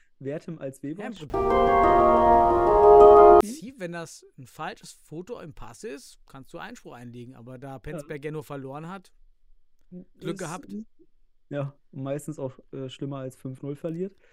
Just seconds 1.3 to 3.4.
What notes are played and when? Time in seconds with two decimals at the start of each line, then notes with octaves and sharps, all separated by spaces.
1.34 A#3 G4
1.50 A#3 C5
1.67 C#4 C#5
1.83 F4 D#5
2.00 A#3
2.17 A#3
2.33 C#4
2.50 F4
2.67 G#3
2.83 G#3
3.00 C#4 D#5
3.16 F4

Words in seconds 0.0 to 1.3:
Wertem als Weber Ja, im spielt?